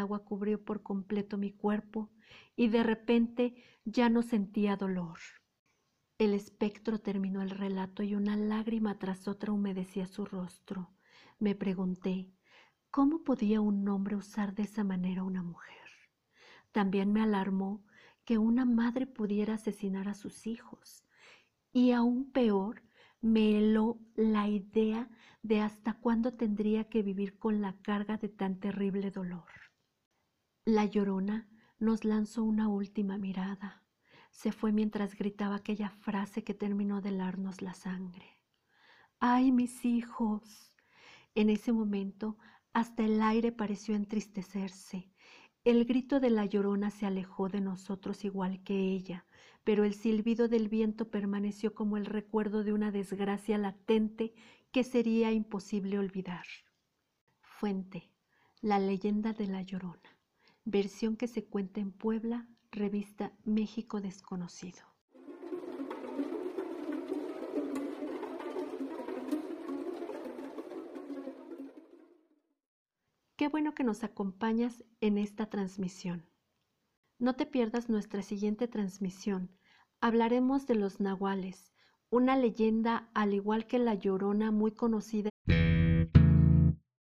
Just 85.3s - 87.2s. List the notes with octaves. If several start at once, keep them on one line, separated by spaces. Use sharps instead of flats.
F#1 E2 C#3 E3
E2 C#3 E3 A3